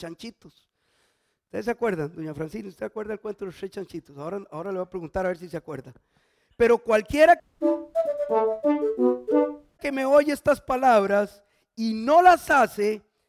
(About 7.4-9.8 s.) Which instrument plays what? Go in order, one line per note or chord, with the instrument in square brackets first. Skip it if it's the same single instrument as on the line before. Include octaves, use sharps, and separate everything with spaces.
[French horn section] D4 [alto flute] E4
[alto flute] E5
D5
D5
[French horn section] A3 [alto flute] D5
[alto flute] E5
[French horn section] D4 [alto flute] D5
[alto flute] A4
[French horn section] B3 [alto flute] F#4
[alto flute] A4
[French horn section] D4 [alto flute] B4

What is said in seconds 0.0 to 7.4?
chanchitos. ¿Ustedes se acuerdan, doña Francina? ¿Usted acuerda del cuento de los tres chanchitos? Ahora, ahora le voy a preguntar a ver si se acuerda. Pero cualquiera